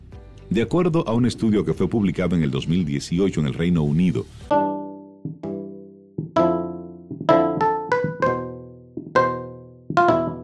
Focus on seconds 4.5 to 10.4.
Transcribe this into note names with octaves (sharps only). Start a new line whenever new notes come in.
G2 E3 D4
G2 E3
F2 D3 F3 E4
F2 D3 F3 E4
A4
B4
E2 B2 C5
E2 B2 C5
F4
E2 B2 E4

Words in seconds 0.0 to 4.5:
De acuerdo a un estudio que fue publicado en el 2018 en el Reino Unido,